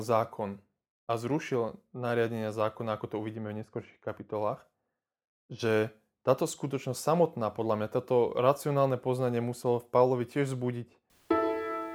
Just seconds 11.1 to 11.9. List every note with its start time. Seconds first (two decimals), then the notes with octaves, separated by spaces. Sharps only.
11.30 E4 A4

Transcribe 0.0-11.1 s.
zákon a zrušil nariadenia zákona, ako to uvidíme v neskôrších kapitolách, že táto skutočnosť samotná, podľa mňa, toto racionálne poznanie muselo v Pavlovi tiež zbudiť